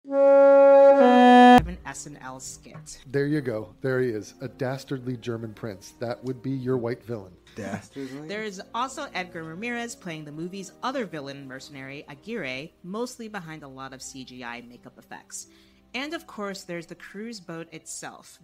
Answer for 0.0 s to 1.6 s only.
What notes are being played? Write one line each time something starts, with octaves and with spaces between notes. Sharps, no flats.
C#4
C#4
B3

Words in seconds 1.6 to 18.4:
of an SNL skit. There you go. There he is. A dastardly German prince. That would be your white villain. Dastardly? There's also Edgar Ramirez playing the movie's other villain mercenary, Aguirre, mostly behind a lot of CGI makeup effects. And of course, there's the cruise boat itself.